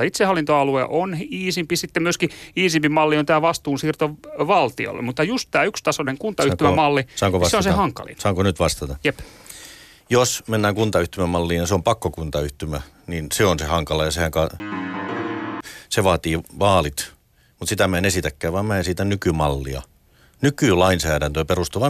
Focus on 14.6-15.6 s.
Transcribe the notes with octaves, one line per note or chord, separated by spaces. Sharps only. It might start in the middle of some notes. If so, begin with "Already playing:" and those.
Already playing: G#2
F#2
G2
A#2
A2